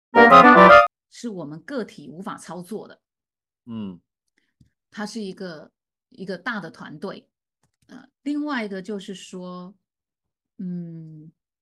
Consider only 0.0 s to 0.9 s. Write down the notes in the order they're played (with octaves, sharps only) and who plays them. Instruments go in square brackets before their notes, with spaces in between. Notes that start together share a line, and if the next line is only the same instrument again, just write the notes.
[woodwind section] G2 A#3 B3 A#4
C#3 F3 C4 F4 E5 D#6
B3 D4
E3 F#3 F4 G4 B4 D5
D5 F5 D#6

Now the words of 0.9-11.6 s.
是我们个体无法操作的？嗯，它是一个一个大的团队。呃，另外一个就是说，嗯，